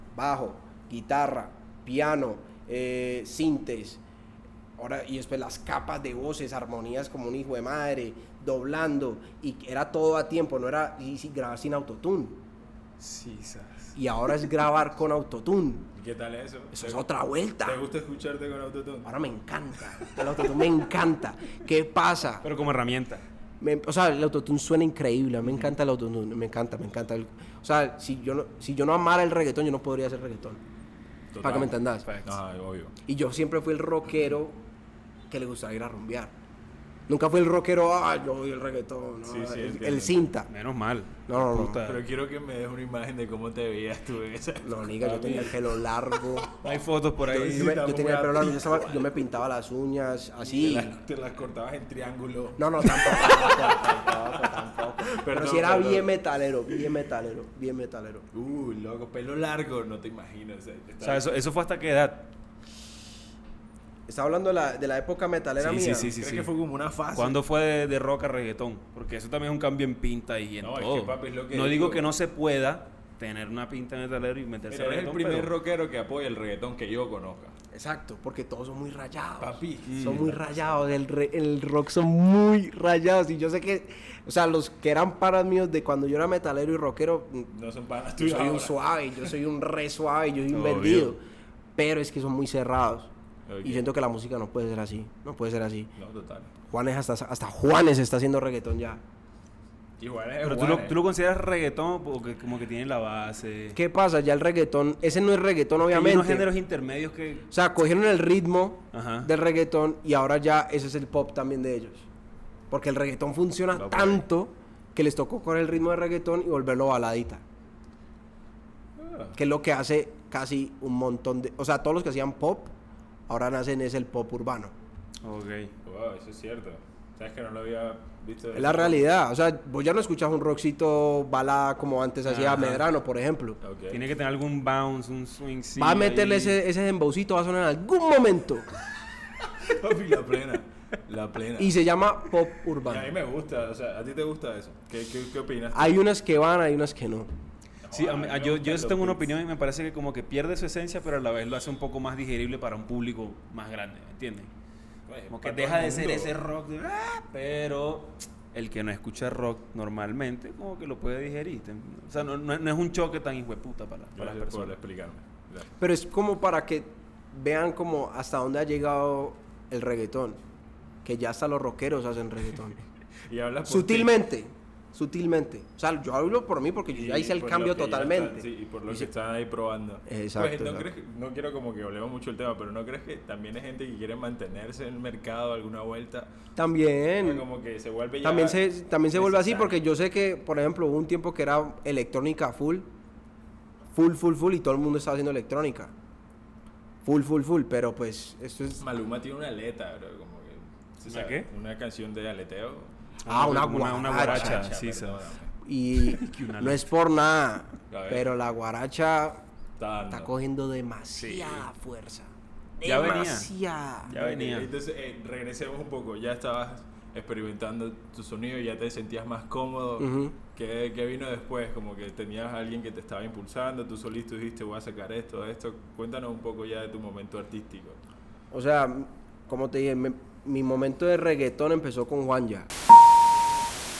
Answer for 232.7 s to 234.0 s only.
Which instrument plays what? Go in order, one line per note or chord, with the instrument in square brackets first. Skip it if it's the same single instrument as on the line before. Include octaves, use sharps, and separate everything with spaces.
[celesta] A#5